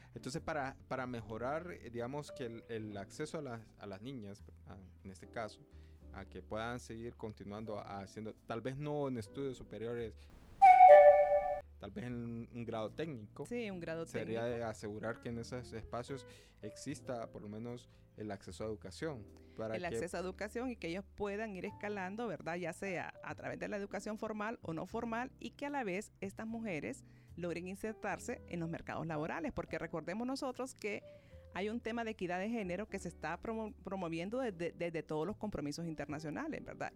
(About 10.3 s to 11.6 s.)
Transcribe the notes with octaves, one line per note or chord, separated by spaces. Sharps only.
G5
F#5
D5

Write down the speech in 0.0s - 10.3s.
Entonces, para, para mejorar, eh, digamos, que el, el acceso a las, a las niñas, a- en este caso, a que puedan seguir continuando haciendo, tal vez no en estudios superiores,